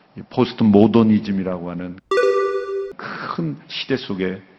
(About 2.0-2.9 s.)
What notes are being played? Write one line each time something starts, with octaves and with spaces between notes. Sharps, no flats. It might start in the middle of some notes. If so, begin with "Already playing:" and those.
G4
B4
G4